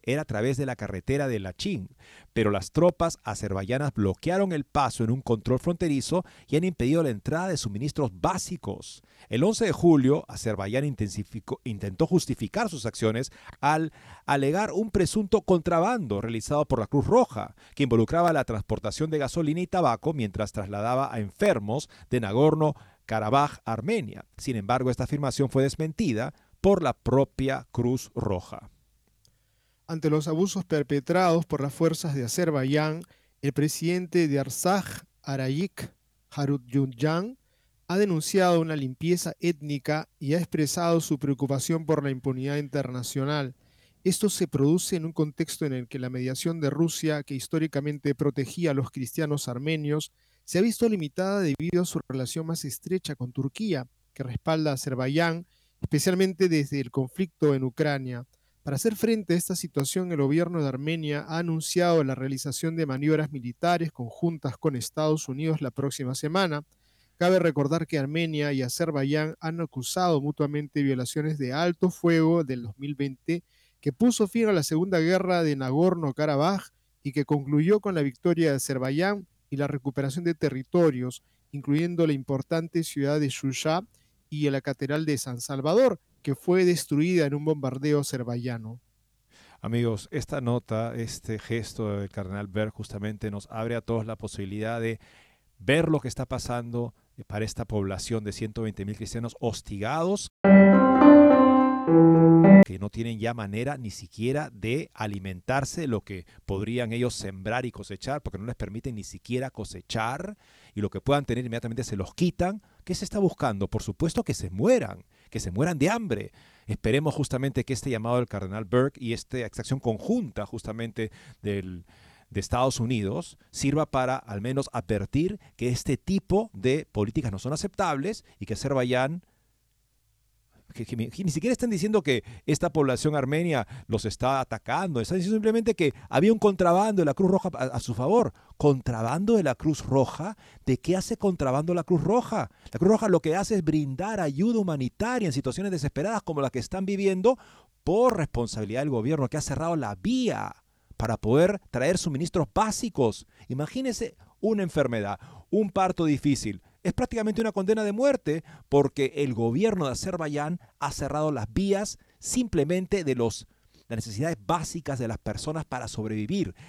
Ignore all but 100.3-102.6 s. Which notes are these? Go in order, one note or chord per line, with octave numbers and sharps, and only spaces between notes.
G3
C4
C4
D4
C4
E3
E3
G3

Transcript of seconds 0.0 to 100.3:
era a través de la carretera de Lachin, pero las tropas azerbaiyanas bloquearon el paso en un control fronterizo y han impedido la entrada de suministros básicos. El 11 de julio, Azerbaiyán intentó justificar sus acciones al alegar un presunto contrabando realizado por la Cruz Roja, que involucraba la transportación de gasolina y tabaco mientras trasladaba a enfermos de Nagorno-Karabaj, Armenia. Sin embargo, esta afirmación fue desmentida por la propia Cruz Roja. Ante los abusos perpetrados por las fuerzas de Azerbaiyán, el presidente de Arsaj, Arayik Harutyunjan, ha denunciado una limpieza étnica y ha expresado su preocupación por la impunidad internacional. Esto se produce en un contexto en el que la mediación de Rusia, que históricamente protegía a los cristianos armenios, se ha visto limitada debido a su relación más estrecha con Turquía, que respalda a Azerbaiyán, especialmente desde el conflicto en Ucrania. Para hacer frente a esta situación, el gobierno de Armenia ha anunciado la realización de maniobras militares conjuntas con Estados Unidos la próxima semana. Cabe recordar que Armenia y Azerbaiyán han acusado mutuamente violaciones de alto fuego del 2020 que puso fin a la Segunda Guerra de Nagorno-Karabaj y que concluyó con la victoria de Azerbaiyán y la recuperación de territorios, incluyendo la importante ciudad de Shusha y la catedral de San Salvador, que fue destruida en un bombardeo azerbaiyano. Amigos, esta nota, este gesto del cardenal Berg justamente nos abre a todos la posibilidad de ver lo que está pasando para esta población de 120 mil cristianos hostigados